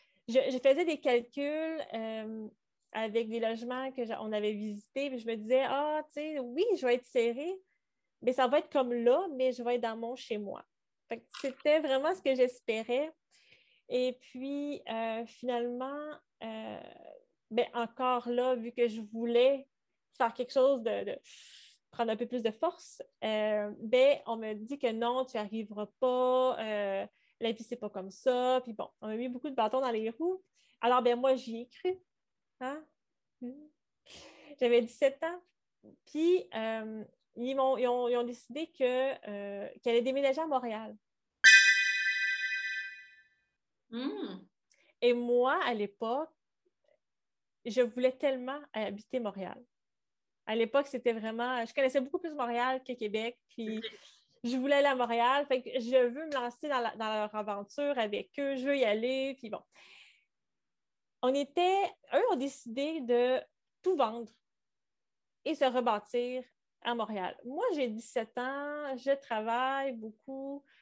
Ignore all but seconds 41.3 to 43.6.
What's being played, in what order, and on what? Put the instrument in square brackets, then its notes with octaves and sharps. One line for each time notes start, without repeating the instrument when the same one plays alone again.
[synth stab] G6 A6 B6 D#7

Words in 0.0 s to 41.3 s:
je, faisais des calculs euh, avec des logements que on avait visités, puis je me disais, ah, tu sais, oui, je vais être serrée, mais ça va être comme là, mais je vais être dans mon chez moi. C'était vraiment ce que j'espérais. Et puis, euh, finalement, euh, mais encore là, vu que je voulais faire quelque chose de, prendre un peu plus de force, euh, ben, on me dit que non, tu n'y arriveras pas, euh, la vie, c'est pas comme ça. Puis bon, on m'a mis beaucoup de bâtons dans les roues. Alors, ben, moi, j'y ai cru. Hein? J'avais 17 ans. Puis, euh, ils, ont, ils, ont, décidé qu'elle allait déménager à Montréal.